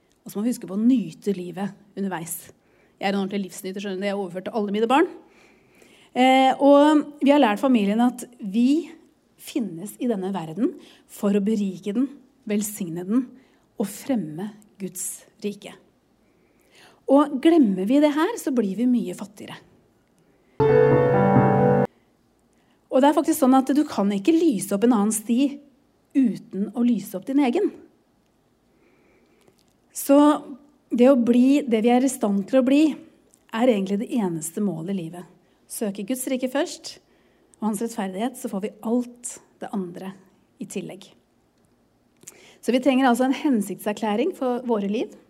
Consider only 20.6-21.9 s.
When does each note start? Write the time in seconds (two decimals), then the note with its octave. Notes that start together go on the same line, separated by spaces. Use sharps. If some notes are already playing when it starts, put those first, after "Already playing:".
Already playing: C#3 A4 A5
20.69 B3
20.91 C#3
21.13 G3
21.36 C#3
21.58 B3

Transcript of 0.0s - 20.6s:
Og så må vi huske på å nyte livet underveis. Jeg er en ordentlig livsnyter. skjønner du. Det er overført til alle mine barn. Eh, og vi har lært familien at vi finnes i denne verden for å berike den, velsigne den og fremme Guds rike. Og glemmer vi det her, så blir vi mye fattigere.